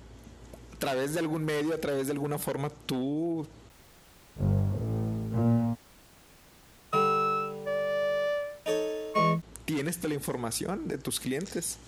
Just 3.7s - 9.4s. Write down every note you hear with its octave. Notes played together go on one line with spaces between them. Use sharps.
G1
A1
A#2
D3 G3 E6
D5
D#4 A4 C#5
E2 G#3 C#6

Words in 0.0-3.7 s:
A través de algún medio, a través de alguna forma, tú